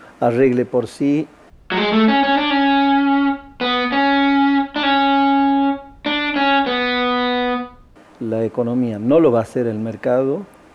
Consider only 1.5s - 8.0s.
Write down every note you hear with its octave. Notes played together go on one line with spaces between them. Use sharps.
F#3
G#3
A3
C#4
C#4
D4
C#4
B3
C#4
D4
C#4
D4
C#4
B3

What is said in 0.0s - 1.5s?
arregle por sí